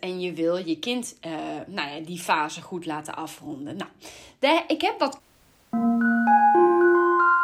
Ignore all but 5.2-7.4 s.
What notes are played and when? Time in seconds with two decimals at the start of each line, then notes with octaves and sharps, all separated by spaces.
5.73 A#3
6.01 F#6
6.27 G#5
6.55 F4
6.81 F#6
6.95 C6
7.20 F6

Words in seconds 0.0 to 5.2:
en je wil je kind uh, nou ja, die fase goed laten afronden? Nou, ik heb wat